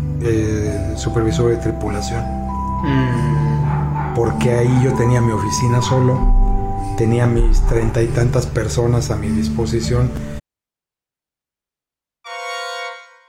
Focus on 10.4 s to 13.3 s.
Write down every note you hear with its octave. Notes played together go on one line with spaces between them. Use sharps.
B4 C5 F5 A#5 C#6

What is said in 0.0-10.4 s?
eh, supervisor de tripulación Mm, porque ahí yo tenía mi oficina solo, tenía mis treinta y tantas personas a mi disposición